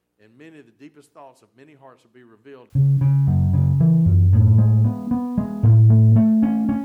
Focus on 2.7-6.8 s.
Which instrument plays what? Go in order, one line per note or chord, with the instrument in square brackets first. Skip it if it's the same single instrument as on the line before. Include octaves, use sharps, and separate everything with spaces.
[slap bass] C#3
C#3
F#2
C#3
E3
F#2
A2
G#3
B3
B3
G#3
A2
A3
A3
C#4
C#4